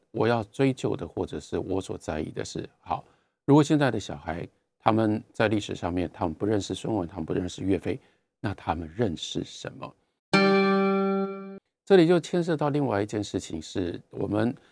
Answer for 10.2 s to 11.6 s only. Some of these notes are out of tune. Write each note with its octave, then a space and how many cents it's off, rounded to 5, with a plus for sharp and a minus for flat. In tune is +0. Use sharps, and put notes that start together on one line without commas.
G3 -10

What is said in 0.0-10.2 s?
我要追究的，或者是我所在意的是，好，如果现在的小孩他们在历史上面，他们不认识孙文，他们不认识岳飞，那他们认识什么？